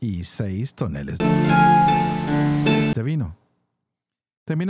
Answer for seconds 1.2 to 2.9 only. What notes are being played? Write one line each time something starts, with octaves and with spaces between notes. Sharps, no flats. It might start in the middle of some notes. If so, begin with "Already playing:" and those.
Already playing: D3 F3 A3 A5
F3 F5 G#5
A3 A5
D3
A3 A5